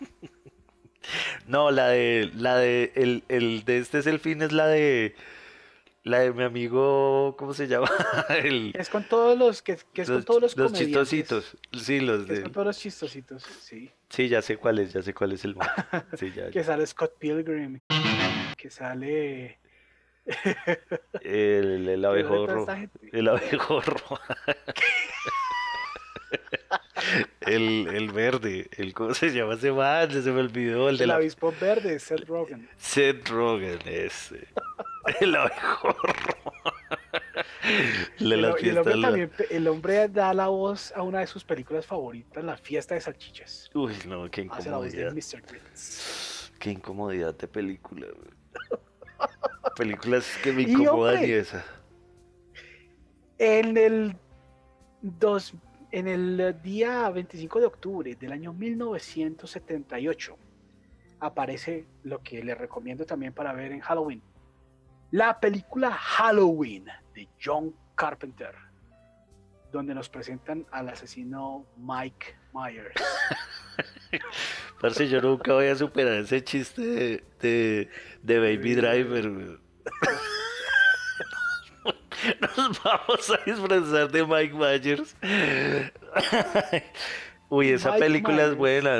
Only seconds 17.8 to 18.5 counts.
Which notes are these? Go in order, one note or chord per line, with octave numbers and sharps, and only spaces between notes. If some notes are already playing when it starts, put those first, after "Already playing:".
D#3
A2
F#2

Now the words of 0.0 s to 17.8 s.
No, la de la de el, el de este es el fin es la de La de mi amigo, ¿cómo se llama? El, Es con todos los, que, que es con todos los, los chistositos. Sí, los Que es de... con todos los chistositos, sí. Sí, ya sé cuál es, ya sé cuál es el. Sí, ya, Que sale Scott Pilgrim,